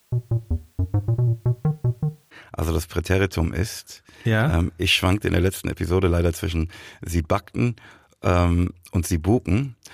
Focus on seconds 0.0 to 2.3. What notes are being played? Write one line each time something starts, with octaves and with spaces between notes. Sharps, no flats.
B2
A#2
E2
F#2
G#2
A#2
B2
A#2
B2
D#3
B2
D#3